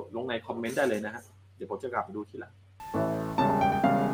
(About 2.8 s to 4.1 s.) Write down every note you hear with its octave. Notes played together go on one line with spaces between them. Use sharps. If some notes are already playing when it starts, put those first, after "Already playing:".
Already playing: A5
A1 A2 E3
E1 E2 C#3 G3 A5
A5
G5
G5
E1 E2 C#3 G3 F5